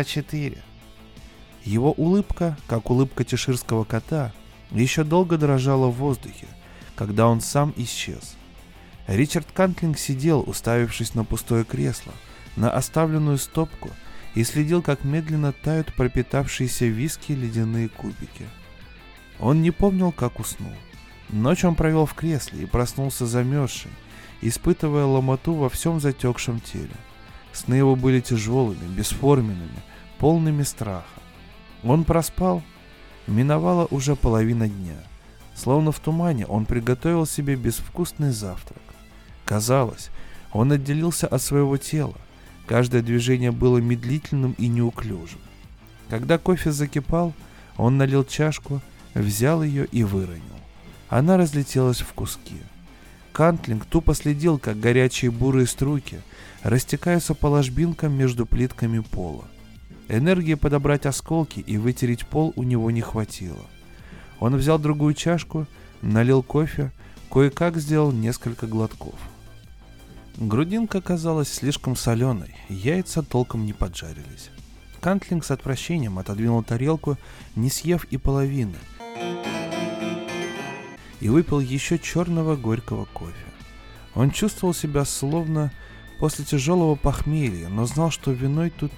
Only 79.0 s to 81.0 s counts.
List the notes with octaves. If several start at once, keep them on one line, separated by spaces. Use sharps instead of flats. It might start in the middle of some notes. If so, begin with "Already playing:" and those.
Already playing: A#3
A#2 F3
A2 E3 G3 C#4
E4
A2 F3 E4
A2 F3
A#2 F3 F4
G4
C#3 G3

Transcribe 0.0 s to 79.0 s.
четыре. Его улыбка, как улыбка чеширского кота, еще долго дрожала в воздухе, когда он сам исчез. Ричард Кантлинг сидел, уставившись на пустое кресло, на оставленную стопку, и следил, как медленно тают пропитавшиеся виски ледяные кубики. Он не помнил, как уснул. Ночь он провел в кресле и проснулся замерзший, испытывая ломоту во всем затекшем теле. Сны его были тяжелыми, бесформенными, полными страха. Он проспал. Миновала уже половина дня. Словно в тумане он приготовил себе безвкусный завтрак. Казалось, он отделился от своего тела. Каждое движение было медлительным и неуклюжим. Когда кофе закипал, он налил чашку, взял ее и выронил. Она разлетелась в куски. Кантлинг тупо следил, как горячие бурые струйки растекаются по ложбинкам между плитками пола. Энергии подобрать осколки и вытереть пол у него не хватило. Он взял другую чашку, налил кофе, кое-как сделал несколько глотков. Грудинка казалась слишком соленой, яйца толком не поджарились. Кантлинг с отвращением отодвинул тарелку, не съев и половины,